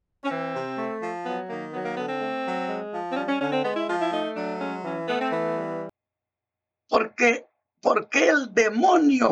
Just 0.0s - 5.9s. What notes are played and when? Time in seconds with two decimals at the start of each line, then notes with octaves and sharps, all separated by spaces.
0.24 C#4
0.29 E3 C4
0.53 C3
0.78 A3
1.01 F3
1.25 F#3 B3
1.49 D#3 A#3
1.73 F#3 B3
1.85 A#3
1.97 D3 B3
2.09 C4
2.21 A3
2.45 F#3
2.69 G#3
2.93 F3
3.11 C4
3.17 G3 C#4
3.29 C#4
3.41 D3 C#4
3.52 C4
3.64 G#3 B3
3.76 E4
3.89 F3 F4
4.01 E4
4.12 A3 D#4
4.36 F#3 D4
4.60 G#3 C#4
4.84 E3 C#4
5.08 A3 B3
5.21 C4
5.32 E3 B3
5.56 G3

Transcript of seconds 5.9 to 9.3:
¿Por qué, ¿Por qué el demonio